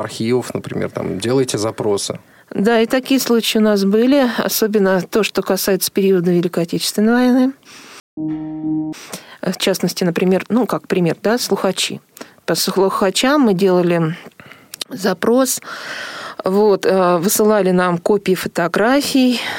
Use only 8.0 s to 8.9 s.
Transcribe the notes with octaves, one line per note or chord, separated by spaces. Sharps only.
D#3
D#3